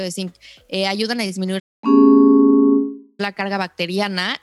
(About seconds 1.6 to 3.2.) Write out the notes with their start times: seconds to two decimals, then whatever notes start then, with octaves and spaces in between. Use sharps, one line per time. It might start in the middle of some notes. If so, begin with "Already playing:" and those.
1.83 A3 B3 C#4 G4 G#4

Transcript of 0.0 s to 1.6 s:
de zinc eh, ayudan a disminuir